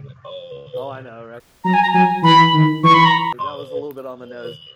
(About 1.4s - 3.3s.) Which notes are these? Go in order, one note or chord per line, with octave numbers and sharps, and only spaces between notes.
F#3 A#5
G#5
A#5
F#3 G#5
E3 B5
D#3
E3 C#6
B5
A#5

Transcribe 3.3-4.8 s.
That was a little bit on the nose,